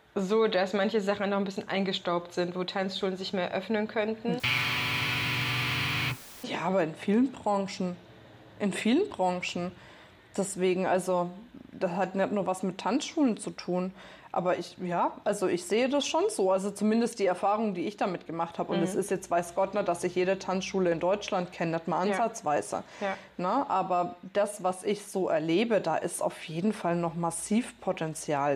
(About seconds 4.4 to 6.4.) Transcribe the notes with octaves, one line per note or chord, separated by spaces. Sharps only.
B2 D3